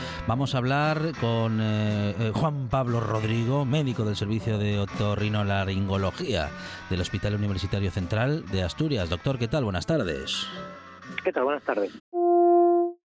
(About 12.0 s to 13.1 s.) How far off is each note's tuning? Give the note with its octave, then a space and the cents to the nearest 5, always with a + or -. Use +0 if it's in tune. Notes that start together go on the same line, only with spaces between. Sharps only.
F4 -10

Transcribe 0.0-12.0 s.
Vamos a hablar con eh, eh, Juan Pablo Rodrigo, médico del Servicio de Otorrinolaringología del Hospital Universitario Central de Asturias. Doctor, ¿qué tal? Buenas tardes. ¿Qué tal? Buenas tardes.